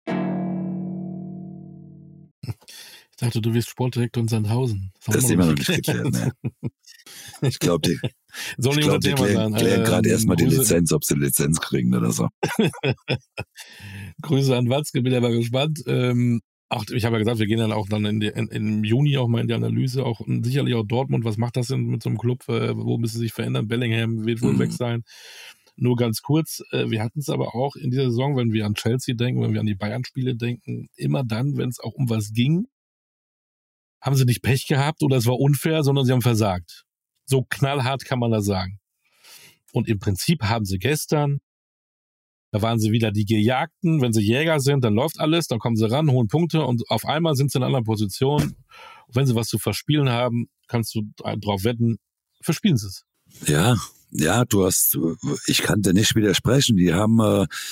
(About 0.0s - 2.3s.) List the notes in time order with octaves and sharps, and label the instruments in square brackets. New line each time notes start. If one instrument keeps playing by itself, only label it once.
[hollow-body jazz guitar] F#2 D3 F#3 A#3 E4